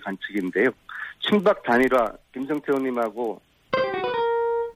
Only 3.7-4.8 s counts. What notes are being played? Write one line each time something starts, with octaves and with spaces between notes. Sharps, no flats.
C5
G4
F#4
B4
A#4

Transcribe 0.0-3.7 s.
관측인데요. 친박 단일화 김성태 의원님하고